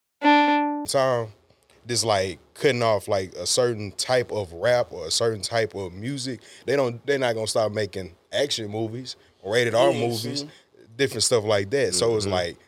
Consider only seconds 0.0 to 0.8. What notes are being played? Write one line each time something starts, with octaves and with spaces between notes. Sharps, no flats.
D4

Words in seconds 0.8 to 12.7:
time, this like cutting off like a certain type of rap or a certain type of music, they don't they're not gonna start making action movies or rated R Yeah, movies, different stuff like that. So it's mm-hmm. like